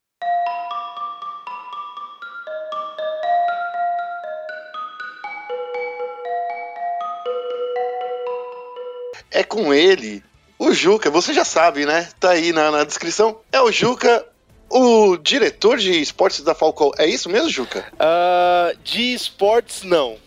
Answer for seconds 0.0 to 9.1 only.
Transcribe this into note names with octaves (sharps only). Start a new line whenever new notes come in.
F5
B5
D6
D6
D6
B5
D6
D6
F6
D#5
D6
D#5
F5
F6
F5
F6
D#5
F#6
D#6
F#6
G#5
B4
G#5
B4
F5
G#5
F5
D#6
B4
B4
F#5
B4
B5
B5
B4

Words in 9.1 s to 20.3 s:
é com ele, O Juca, você já sabe, né? Tá aí na, na descrição. É o Juca, o diretor de esportes da Falcão. É isso mesmo, Juca? Uh, de esportes, não.